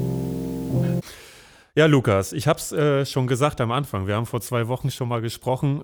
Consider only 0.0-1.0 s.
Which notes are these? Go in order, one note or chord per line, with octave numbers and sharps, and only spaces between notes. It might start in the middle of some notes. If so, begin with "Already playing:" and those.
Already playing: C2 C3 F3
C2 C3 F3